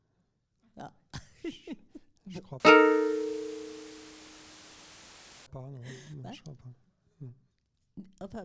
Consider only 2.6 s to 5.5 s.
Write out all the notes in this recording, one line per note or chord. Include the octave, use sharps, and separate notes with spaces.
D#4 A4 A#4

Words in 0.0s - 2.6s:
Ah. Je crois